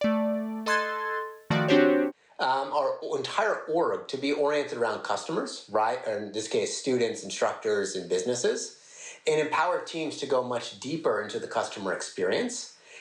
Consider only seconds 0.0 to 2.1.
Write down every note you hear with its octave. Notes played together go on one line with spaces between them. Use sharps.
A3 D5
A4 D#5 C6 F#6 G#6 A6
D#3 F3 A3 F#4 D5
C4 D4 F#4 G4 C5 C#5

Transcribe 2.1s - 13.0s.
um, our entire org to be oriented around customers, right? Or in this case, students, instructors, and businesses, and empower teams to go much deeper into the customer experience,